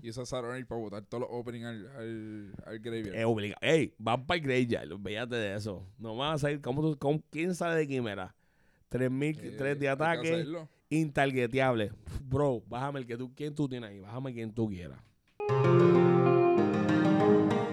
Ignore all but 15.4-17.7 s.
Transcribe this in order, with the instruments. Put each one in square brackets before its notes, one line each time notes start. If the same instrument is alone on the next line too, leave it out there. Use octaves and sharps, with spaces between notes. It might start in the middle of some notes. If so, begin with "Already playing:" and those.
Already playing: [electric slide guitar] G#4
[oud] C3
[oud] C3 [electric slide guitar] F3
[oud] D3
[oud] C3 [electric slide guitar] C4
[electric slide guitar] F4
[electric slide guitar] G#2 [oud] D#3
[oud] F3
[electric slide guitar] D#3 [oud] F3
[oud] G3
[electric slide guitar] G#2 [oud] G#3
[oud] A#3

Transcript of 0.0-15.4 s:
Y usa Saronir para botar todos los openings al, al, al graveyard. Es obligado. Ey, van para el Greyjoy, olvídate de eso. No vas a salir. ¿cómo tú, cómo- ¿Quién sale de Quimera? 3000, Eh, 3 de hay que ataque, intargeteable. Bro, bájame el que tú, ¿quién tú tienes ahí? Bájame quien tú quieras.